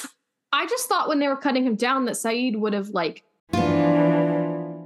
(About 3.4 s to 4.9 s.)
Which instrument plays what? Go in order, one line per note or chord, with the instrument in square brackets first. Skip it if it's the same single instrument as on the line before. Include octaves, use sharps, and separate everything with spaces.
[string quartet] E3 F3 D4 [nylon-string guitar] B3 F4